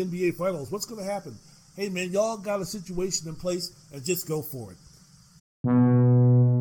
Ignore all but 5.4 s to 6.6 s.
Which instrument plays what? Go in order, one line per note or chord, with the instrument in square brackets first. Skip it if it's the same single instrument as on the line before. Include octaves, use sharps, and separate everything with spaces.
[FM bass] B2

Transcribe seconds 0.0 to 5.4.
NBA Finals? What's going to happen? Hey, man, y'all got a situation in place and just go for it.